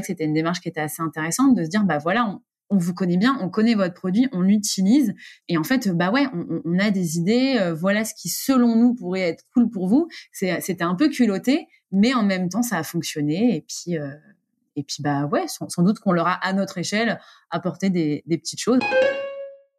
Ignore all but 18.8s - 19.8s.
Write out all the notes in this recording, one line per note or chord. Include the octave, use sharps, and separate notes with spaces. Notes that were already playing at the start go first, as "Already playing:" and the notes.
G#5
C5
C#5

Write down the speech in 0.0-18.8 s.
que c'était une démarche qui était assez intéressante de se dire, bah voilà, on, on vous connaît bien, on connaît votre produit, on l'utilise, et en fait, bah ouais, on, on a des idées, euh, voilà ce qui, selon nous, pourrait être cool pour vous. C'était un peu culotté, mais en même temps, ça a fonctionné, et puis, euh, et puis bah ouais, sans, doute qu'on leur a à notre échelle apporté des, des petites choses.